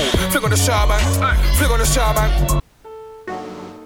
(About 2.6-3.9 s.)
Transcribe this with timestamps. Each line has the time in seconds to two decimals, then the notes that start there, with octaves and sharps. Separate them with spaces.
2.84 A4
3.27 G2 D3 F#3 A#3 D#4 F#4 A4